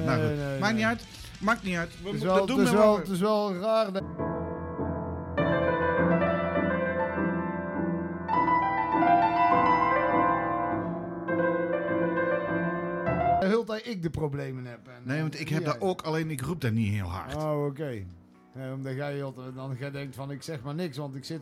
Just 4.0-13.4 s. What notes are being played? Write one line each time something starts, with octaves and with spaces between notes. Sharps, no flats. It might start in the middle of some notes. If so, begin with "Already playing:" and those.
Already playing: F1 E2 D3 A3 E4
F1 E2 D3 A3 E4
F1 E2 D3 A3 E4
F1 E2 D3 A3 E4 D5
C5
B4
B4
F2 E3 G3 D4 C5
E5
D5
E5
E5
F2 E3 G3 D4 D5
C5
C5
A5
F2 E3 G3 D4
F2 E3 G3 D4
A5
B1 A2 E3 B3 D4 B5
B5
G5
A5
B1 A2 E3 B3 D4 A5
F5
G5
A5
B5
B1 A2 E3 B3 D4 C6
B5
C6
C5
D5
B1 A2 E3 B3 D4
A1 A2 F3
A1 A2 F3 C5
B4
C5
C5
D5
A1 A2 F3 C5
B4
C5
D5
A1 A2 F3
E1 D2 D3 E5
F5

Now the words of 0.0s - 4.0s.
nou, Nee, goed. nee, Maakt nee. niet uit. Maakt niet uit. We het, is moeten- wel, dat doen we wel, het is wel raar dat de